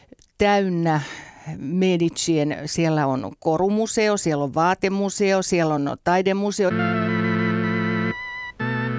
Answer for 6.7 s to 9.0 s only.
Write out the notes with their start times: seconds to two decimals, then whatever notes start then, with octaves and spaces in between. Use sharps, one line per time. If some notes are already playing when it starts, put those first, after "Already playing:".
Already playing: A2 F3 A3
6.79 F5
6.94 E5
7.08 B5
7.24 B5
7.39 B5
7.63 B5
8.60 B2 A3 A5